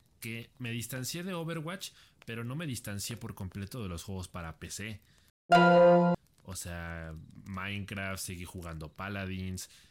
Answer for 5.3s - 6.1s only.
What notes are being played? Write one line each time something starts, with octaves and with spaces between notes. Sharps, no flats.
F3 B4 F5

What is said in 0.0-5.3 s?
Que me distancié de Overwatch, pero no me distancié por completo de los juegos para PC.